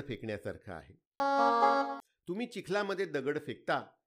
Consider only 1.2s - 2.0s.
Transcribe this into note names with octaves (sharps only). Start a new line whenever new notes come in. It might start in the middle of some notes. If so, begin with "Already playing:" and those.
Already playing: C#4
A#3
C#4 G#4